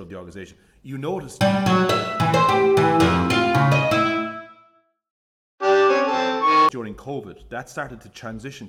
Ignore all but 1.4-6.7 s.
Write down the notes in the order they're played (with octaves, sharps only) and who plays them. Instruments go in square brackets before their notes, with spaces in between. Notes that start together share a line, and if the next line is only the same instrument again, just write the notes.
[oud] G3
F#3
E5
E3
C5
G4
E3
F2
F4
C#3
D#5
E4
[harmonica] D4 G4
C4 C#4
C4 A4
D#3 C#6